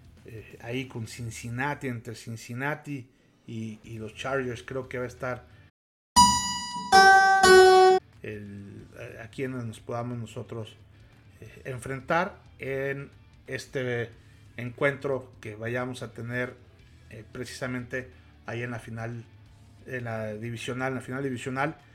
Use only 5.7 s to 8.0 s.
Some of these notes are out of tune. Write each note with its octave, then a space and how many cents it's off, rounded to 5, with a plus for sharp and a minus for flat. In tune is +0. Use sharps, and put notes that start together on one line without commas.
B5 -20
G4 -25
F#4 +15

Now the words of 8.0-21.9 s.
el, a quienes nos podamos nosotros enfrentar en este encuentro que vayamos a tener precisamente ahí en la final, en la divisional, en la final divisional